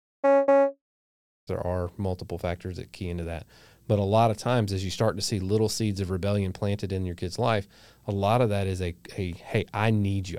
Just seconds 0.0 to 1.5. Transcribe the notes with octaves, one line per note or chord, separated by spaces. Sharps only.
C#4
C#4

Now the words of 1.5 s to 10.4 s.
There are multiple factors that key into that. But a lot of times, as you start to see little seeds of rebellion planted in your kid's life, a lot of that is a, a hey, I need you.